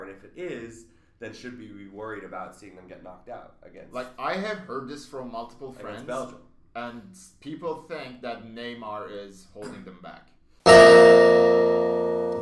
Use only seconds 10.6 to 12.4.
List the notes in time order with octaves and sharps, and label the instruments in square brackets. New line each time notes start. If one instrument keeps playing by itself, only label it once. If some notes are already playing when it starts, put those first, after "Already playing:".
[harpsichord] F2 A#3 E5 A#5